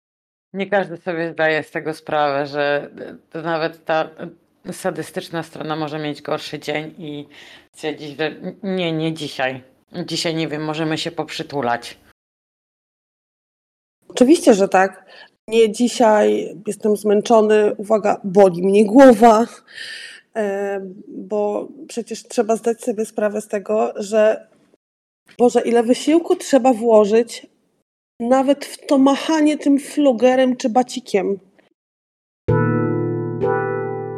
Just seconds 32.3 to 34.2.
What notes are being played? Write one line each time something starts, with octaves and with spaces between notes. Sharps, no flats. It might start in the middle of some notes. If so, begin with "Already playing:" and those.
A#2 D#3 B3 A4 B4
G4 A4 B4